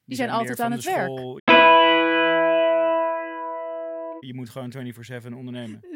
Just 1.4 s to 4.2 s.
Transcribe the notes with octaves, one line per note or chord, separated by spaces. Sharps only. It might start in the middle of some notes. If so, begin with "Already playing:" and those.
E4 B4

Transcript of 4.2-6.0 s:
Je moet gewoon 24-7 ondernemen.